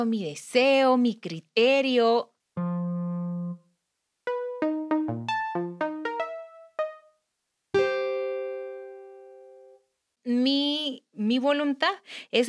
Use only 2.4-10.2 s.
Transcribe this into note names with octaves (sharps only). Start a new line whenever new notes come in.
F3
B4
D#4
D#4
A#2
A5
F3
D#4
A#4
E5
D#5
G4 C5